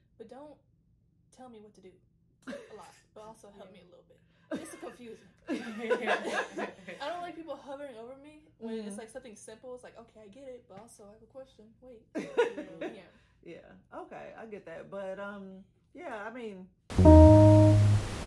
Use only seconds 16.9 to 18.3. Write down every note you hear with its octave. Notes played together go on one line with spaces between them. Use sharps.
F#2
E2 D#4
G#2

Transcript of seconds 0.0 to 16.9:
but don't tell me what to do a lot, but also help me a little bit. It's confusing. I don't like people hovering over me when Mhm. it's like something simple. It's like, okay, I get it, but also I have a question. Wait. yeah. Yeah, okay, I get that. But um, yeah, I mean,